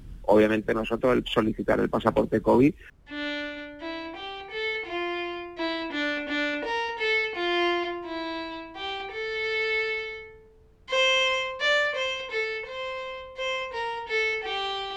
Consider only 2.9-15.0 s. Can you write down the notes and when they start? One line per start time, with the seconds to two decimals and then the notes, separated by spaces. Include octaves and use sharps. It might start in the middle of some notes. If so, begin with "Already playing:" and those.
3.09 D4
3.80 E4
4.16 G4
4.50 A4
4.86 F4
5.57 E4
5.93 D4
6.29 D4
6.64 A#4
6.99 A4
7.35 F4
8.05 E4
8.76 G4
9.12 A4
10.89 C5
11.60 D5
11.95 C5
12.31 A4
12.66 C5
13.37 C5
13.73 A#4
14.08 A4
14.44 G4